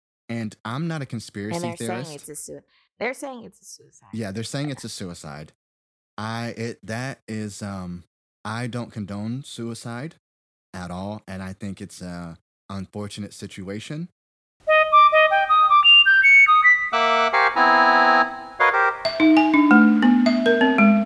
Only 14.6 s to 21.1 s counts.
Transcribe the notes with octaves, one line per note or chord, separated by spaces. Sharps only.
D#5
D6
D#5
G5
D#6
D6
F7
G6
C#7
D#6
B6
A#3 E5 F#5 D6 E6 F#6
G4 A#4 C5 F5 G#5 C#6
B3 C4 E4 G#5 A#5
F#4 A#4 B4 C#5 D#5 F5
G4 A#4 C5
E5
D#4
G#5
D4
A3
B3
E5
A#4
C4
G#3